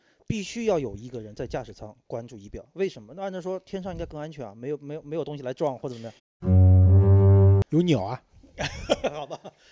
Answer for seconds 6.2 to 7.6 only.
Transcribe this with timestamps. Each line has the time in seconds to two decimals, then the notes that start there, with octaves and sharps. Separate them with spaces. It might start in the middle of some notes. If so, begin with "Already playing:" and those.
6.44 F#2
6.84 G2